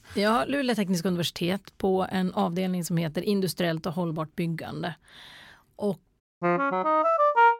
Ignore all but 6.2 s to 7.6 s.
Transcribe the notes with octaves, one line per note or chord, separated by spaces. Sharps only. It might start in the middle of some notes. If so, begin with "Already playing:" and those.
F3
C#4
F#3
D#4
E5
D5
A#4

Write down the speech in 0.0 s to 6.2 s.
Ja, Luleå tekniska universitet på en avdelning som heter industriellt och hållbart byggande. Och